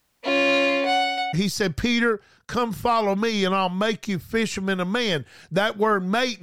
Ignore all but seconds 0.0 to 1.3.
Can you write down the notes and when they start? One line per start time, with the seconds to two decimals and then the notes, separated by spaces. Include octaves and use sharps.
0.24 C#4 F4
0.85 F#5